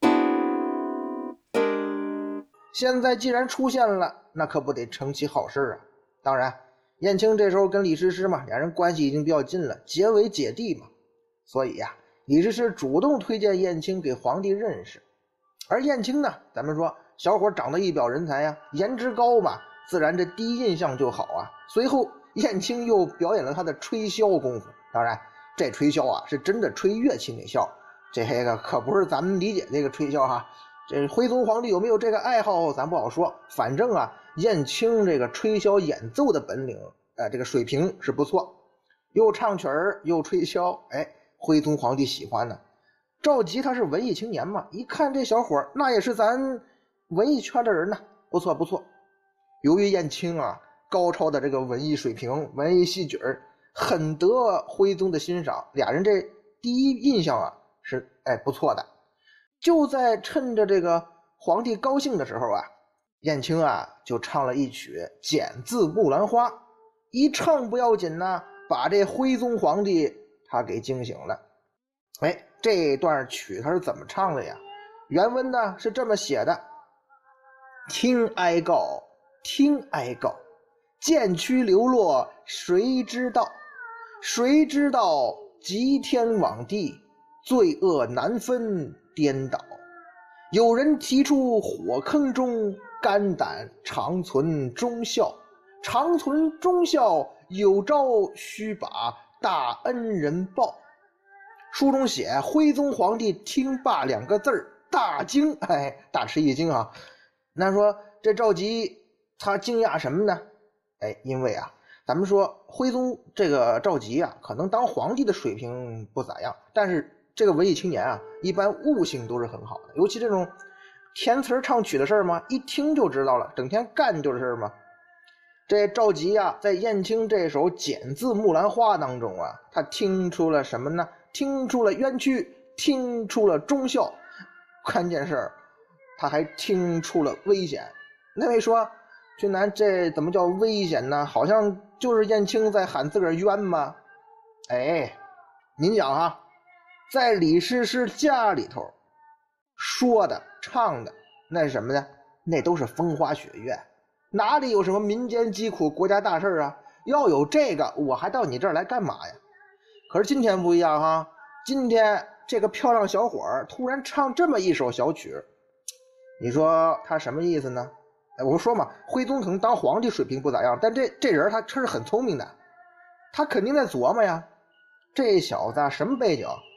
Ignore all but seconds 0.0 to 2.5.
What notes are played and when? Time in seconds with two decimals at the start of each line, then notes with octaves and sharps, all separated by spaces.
0.02 B3 C4 D4 E4 F#4 G#4
1.54 G#3 D4 G4 A#4 D#5